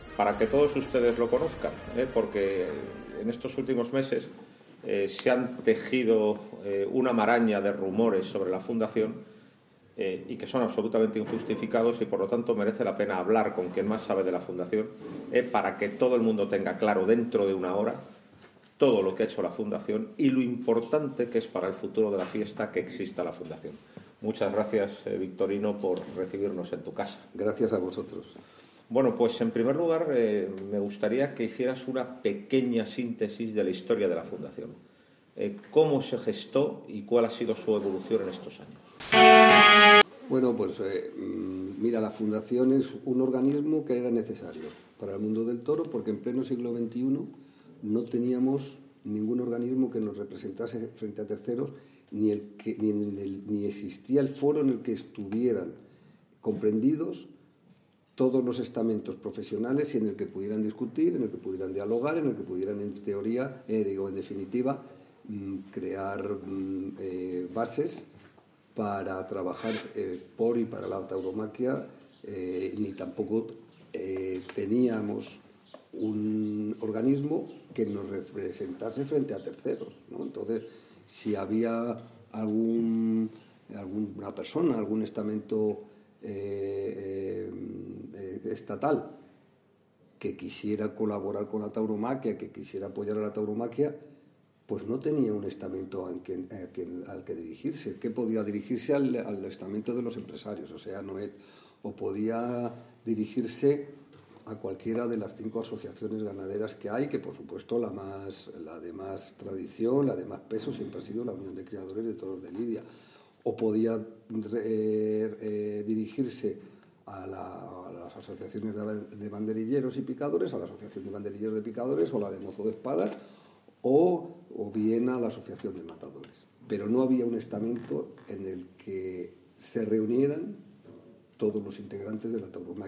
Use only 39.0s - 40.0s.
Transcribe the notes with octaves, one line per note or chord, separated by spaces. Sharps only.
A3 F#4
G#3 G#4